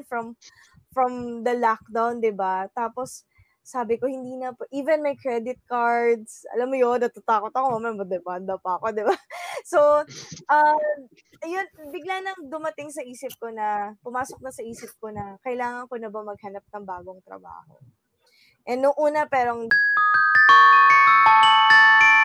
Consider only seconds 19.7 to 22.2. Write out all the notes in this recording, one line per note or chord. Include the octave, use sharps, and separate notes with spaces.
G#6
D#6
G6
A6
C#6
D#7
C#7
E6
A5
F#7
A6
D7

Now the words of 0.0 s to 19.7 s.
from from the lockdown, di ba? Tapos, sabi ko, hindi na po, even my credit cards, alam mo yun, natatakot ako, mamaya mademanda pa ako, di ba? So, uh, yun, bigla nang dumating sa isip ko na, pumasok na sa isip ko na, kailangan ko na ba maghanap ng bagong trabaho? And nung una, parang